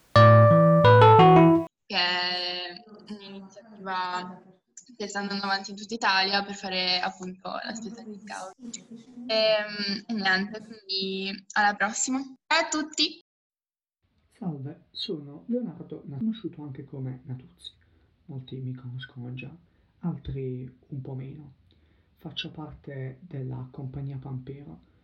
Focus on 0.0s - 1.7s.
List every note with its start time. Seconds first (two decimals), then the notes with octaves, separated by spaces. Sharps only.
0.16 A2 D5
0.51 E3
0.84 A2 B4
1.02 A4
1.19 E3 F#4
1.36 E4